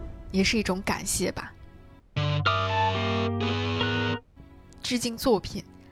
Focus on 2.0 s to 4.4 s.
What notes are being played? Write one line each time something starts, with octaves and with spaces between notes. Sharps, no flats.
G2 D3
A#4 E5 D6 D#6 F6
A5
A#3 G4
B3 G#4
G#2 A#4 F#6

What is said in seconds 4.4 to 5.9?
致敬作品，